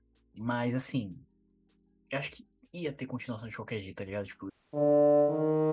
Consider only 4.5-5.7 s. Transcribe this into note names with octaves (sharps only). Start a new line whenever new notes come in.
D3
D#3